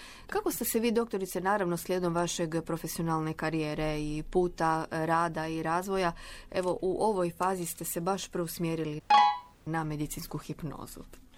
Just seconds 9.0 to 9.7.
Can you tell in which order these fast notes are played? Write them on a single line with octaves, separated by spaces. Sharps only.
G#5 C#6 B5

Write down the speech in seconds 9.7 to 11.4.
na medicinsku hipnozu?